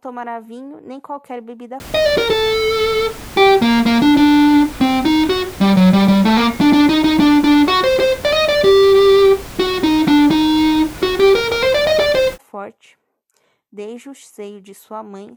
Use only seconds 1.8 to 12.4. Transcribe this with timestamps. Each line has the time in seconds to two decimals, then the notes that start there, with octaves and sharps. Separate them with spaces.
1.94 D#5
2.06 D5
2.18 A#4
2.30 A4
3.37 G4
3.62 A#3
3.86 A#3
4.02 D4
4.17 D4
4.81 C4
5.05 D#4
5.30 F#4
5.61 G3
5.77 F#3
5.93 G3
6.08 G3
6.25 A3
6.37 A#3
6.61 D4
6.73 D4
6.89 D#4
7.04 D#4
7.20 D4
7.44 D4
7.68 F#4
7.84 C5
8.00 C5
8.25 D5
8.32 D#5
8.49 D5
8.64 G4
9.59 F#4
9.83 D#4
10.08 D4
10.31 D#4
11.03 F#4
11.20 G4
11.35 A#4
11.52 A#4
11.63 C5
11.74 D5
11.87 D#5
12.00 D5
12.15 C5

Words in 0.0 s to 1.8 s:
tomará vinho nem qualquer bebida